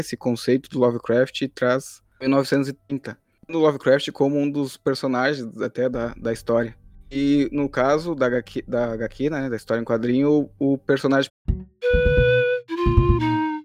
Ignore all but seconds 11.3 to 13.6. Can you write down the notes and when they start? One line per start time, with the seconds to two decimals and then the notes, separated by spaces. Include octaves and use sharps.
11.48 F#3
11.82 B4
11.94 E3
12.05 D3
12.17 B2
12.69 E4
12.77 F4
12.86 A#2
12.97 B2
13.09 A#2
13.20 D#4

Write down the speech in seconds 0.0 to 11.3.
esse conceito do Lovecraft e traz 1930 no Lovecraft como um dos personagens até da, da história. E no caso da HQ, da, HQ né, da história em quadrinho, o, o personagem